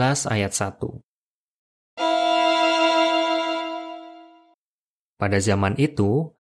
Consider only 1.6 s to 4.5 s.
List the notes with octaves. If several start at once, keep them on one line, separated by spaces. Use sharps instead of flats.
E4 F5